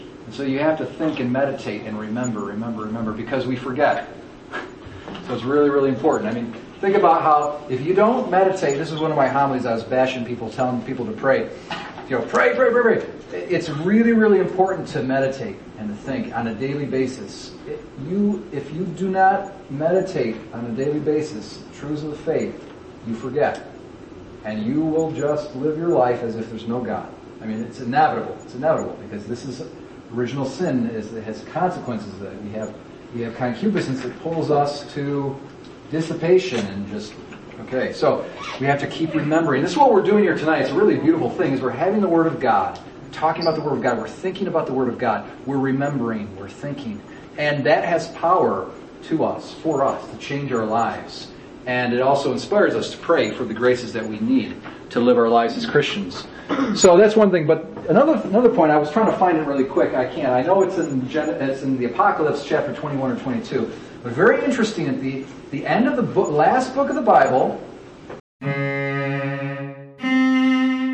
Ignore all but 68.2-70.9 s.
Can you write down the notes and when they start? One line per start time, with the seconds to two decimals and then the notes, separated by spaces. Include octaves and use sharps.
68.42 C#3
70.00 C4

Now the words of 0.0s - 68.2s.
And so you have to think and meditate and remember, remember, remember, because we forget. So it's really, really important. I mean, think about how if you don't meditate, this is one of my homilies I was bashing people, telling people to pray. You know, pray, pray, pray, pray. It's really, really important to meditate and to think on a daily basis. It, you, if you do not meditate on a daily basis, truths of the faith, you forget. And you will just live your life as if there's no God. I mean, it's inevitable. It's inevitable because this is original sin is, it has consequences that we have we have concupiscence that pulls us to dissipation and just okay so we have to keep remembering this is what we're doing here tonight it's a really beautiful thing is we're having the word of god talking about the word of god we're thinking about the word of god we're remembering we're thinking and that has power to us for us to change our lives and it also inspires us to pray for the graces that we need to live our lives as christians so that's one thing but another another point. I was trying to find it really quick. I can't. I know it's in Gen, it's in the Apocalypse, chapter 21 or 22. But very interesting. At the the end of the book, last book of the Bible,